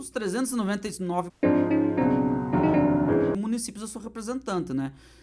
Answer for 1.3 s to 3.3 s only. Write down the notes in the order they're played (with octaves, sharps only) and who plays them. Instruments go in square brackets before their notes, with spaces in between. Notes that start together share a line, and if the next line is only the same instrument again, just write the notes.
[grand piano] G#2 F3 G#3 [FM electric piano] C4 D4
[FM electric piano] C#4 D#4
[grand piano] C#2 B2 F#3 [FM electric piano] C4 D4
[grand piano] F1 D#2 C#3 F#3 [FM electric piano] D4
[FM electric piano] D#4
C4 D4
[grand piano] G#2 E3 G#3 C#4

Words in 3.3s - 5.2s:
municípios, eu sou representante, né?